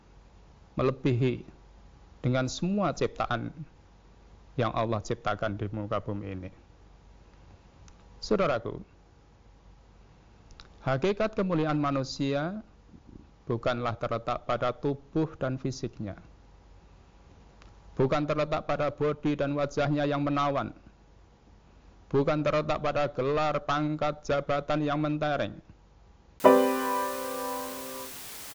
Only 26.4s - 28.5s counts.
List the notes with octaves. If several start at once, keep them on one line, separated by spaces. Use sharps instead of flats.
C4 G4 B4 D5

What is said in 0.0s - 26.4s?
melebihi dengan semua ciptaan yang Allah ciptakan di muka bumi ini. Saudaraku, hakikat kemuliaan manusia bukanlah terletak pada tubuh dan fisiknya. bukan terletak pada bodi dan wajahnya yang menawan, bukan terletak pada gelar, pangkat, jabatan yang mentereng,